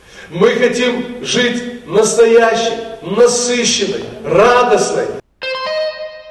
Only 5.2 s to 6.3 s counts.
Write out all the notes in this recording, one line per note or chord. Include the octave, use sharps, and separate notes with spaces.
C5
C6
D#5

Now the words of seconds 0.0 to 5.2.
Мы хотим жить настоящей, насыщенной, радостной